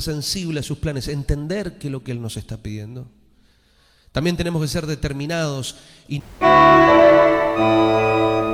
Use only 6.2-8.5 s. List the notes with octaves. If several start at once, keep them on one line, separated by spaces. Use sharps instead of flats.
D2 E4 F#4
A4 D5
A2 E4 D#6